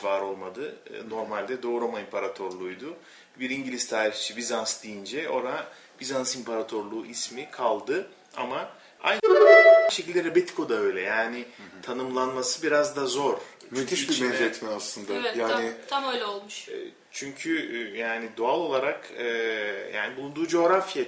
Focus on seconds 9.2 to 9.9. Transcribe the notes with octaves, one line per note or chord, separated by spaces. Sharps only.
A4
F#4
D5
G#4
E5